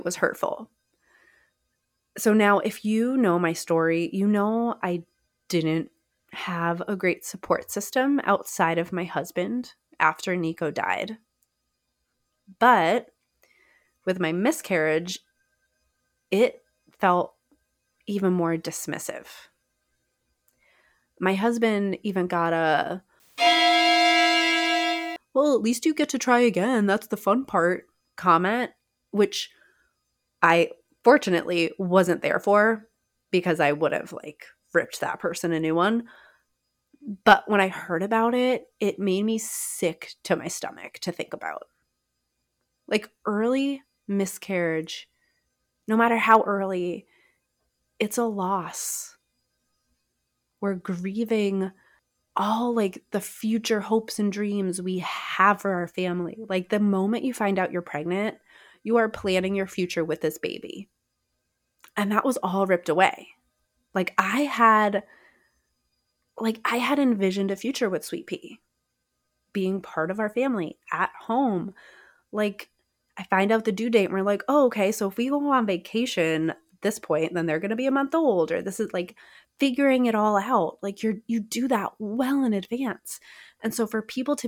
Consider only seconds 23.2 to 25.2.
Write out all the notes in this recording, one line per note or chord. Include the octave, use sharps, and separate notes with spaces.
E4 F5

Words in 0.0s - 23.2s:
was hurtful. So now, if you know my story, you know I didn't have a great support system outside of my husband after Nico died. But with my miscarriage, it felt even more dismissive. My husband even got a,